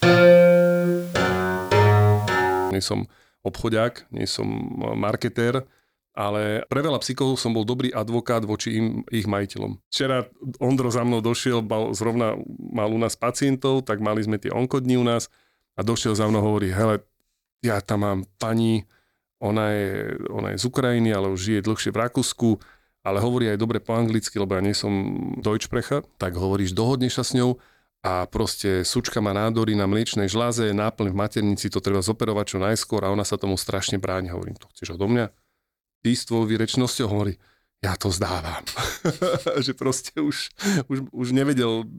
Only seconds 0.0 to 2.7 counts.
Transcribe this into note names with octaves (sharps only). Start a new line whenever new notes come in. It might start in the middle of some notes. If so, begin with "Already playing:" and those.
F3
F#2
G#2
F#2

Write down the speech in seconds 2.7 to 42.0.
nie som obchodiak, nie som marketér, ale pre veľa psíkov som bol dobrý advokát voči im, ich majiteľom. Včera Ondro za mnou došiel, mal, zrovna mal u nás pacientov, tak mali sme tie onkodní u nás a došiel za mnou hovorí, hele, ja tam mám pani, ona je, ona je z Ukrajiny, ale už žije dlhšie v Rakúsku, ale hovorí aj dobre po anglicky, lebo ja nie som Deutschprecha, tak hovoríš, dohodneš sa s ňou a proste sučka má nádory na mliečnej žláze, náplň v maternici, to treba zoperovať čo najskôr a ona sa tomu strašne bráni. Hovorím, to chceš odo mňa? Tvojou výrečnosťou hovorí, ja to zdávam. že proste už, už, už nevedel